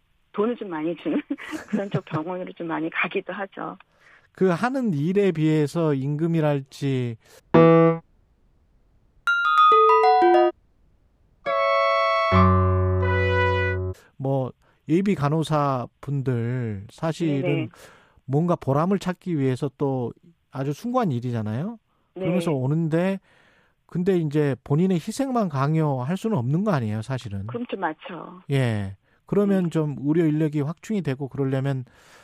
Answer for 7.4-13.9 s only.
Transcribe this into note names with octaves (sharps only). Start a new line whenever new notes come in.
E3
F6
D#6
D#6
A4
B5
F#5
F4
D#5
C#5 E5 C#6
F#2 C6 D6
B4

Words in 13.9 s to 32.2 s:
뭐 예비 간호사 분들 사실은 네네. 뭔가 보람을 찾기 위해서 또 아주 숭고한 일이잖아요. 그러면서 오는데 근데 이제 본인의 희생만 강요할 수는 없는 거 아니에요, 사실은. 그럼 좀 맞죠. 예. 그러면 좀 의료 인력이 확충이 되고 그러려면